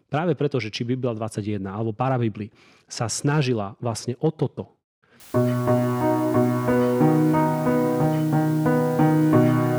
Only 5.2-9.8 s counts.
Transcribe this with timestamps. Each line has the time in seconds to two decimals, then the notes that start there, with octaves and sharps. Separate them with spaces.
5.34 B2
5.67 B2
6.01 D#4
6.34 B2
6.68 B3
7.00 D#3
7.33 D#4
7.66 B3
8.00 D#3
8.33 D#3
8.66 B3
8.99 D#3
9.33 B2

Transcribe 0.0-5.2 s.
práve preto, že či Biblia 21 alebo Parabibli sa snažila vlastne o toto